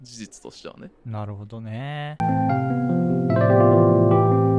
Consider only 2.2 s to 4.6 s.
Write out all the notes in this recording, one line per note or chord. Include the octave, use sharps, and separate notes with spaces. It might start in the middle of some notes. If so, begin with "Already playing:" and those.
Already playing: A2 E3 A3 G5 A5
C4
C3 F5
B3
F3
C3
A2 E5
C5
D5
B3 G4
F4
E3
A2
E3 G4
C4